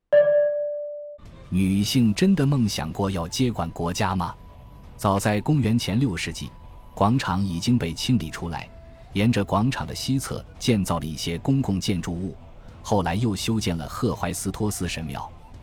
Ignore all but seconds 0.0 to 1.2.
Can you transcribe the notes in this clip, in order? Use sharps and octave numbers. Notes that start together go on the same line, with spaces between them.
D5